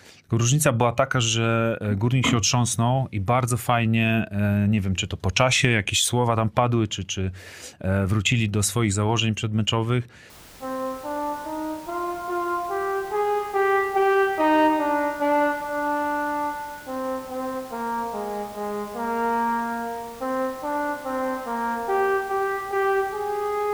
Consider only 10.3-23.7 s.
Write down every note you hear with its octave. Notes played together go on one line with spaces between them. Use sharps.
C4
D4
D#4
F4
F4
G4
G#4
G4
G4
D#4
D4
D4
D4
C4
C4
A#3
G#3
G#3
A#3
C4
D4
C4
A#3
G4
G4
G4
G#4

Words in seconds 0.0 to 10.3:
Tylko różnica była taka, że e, Górnik się otrząsnął i bardzo fajnie, e, nie wiem, czy to po czasie jakieś słowa tam padły, czy, czy e, wrócili do swoich założeń przedmeczowych.